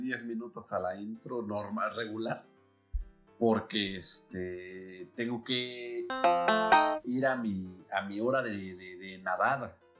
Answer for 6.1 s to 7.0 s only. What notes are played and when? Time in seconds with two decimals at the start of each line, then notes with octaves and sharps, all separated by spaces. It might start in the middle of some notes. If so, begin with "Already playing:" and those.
Already playing: C4
6.24 F3
6.48 A3
6.72 D#4 D#5 G5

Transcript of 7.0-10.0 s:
ir a mi, a mi hora de, de, nadada,